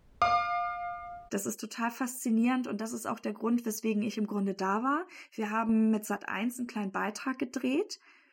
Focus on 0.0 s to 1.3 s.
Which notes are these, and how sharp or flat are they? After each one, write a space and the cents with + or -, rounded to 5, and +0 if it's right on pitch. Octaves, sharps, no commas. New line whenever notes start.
F5 +10 D6 +45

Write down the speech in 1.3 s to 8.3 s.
Das ist total faszinierend und das ist auch der Grund, weswegen ich im Grunde da war. Wir haben mit Sat 1 einen kleinen Beitrag gedreht